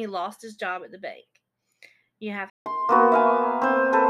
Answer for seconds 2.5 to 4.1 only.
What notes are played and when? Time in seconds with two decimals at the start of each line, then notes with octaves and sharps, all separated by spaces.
2.66 C6
2.89 A#3 B3 F#4
3.12 E5 F5 G#5
3.62 C4 C5
3.93 A4 B4 C5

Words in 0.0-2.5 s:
he lost his job at the bank. You have